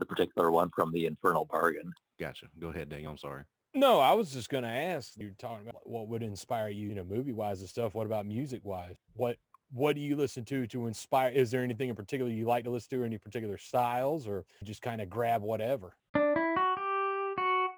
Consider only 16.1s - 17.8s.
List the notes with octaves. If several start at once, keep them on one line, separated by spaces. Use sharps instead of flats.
D4
E4
F#4
G4
F#4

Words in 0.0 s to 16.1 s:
the particular one from the Infernal Bargain. Gotcha. Go ahead, Daniel. I'm sorry. No, I was just going to ask. You're talking about what would inspire you, you know, movie wise and stuff. What about music wise? What What do you listen to to inspire? Is there anything in particular you like to listen to, or any particular styles, or just kind of grab whatever?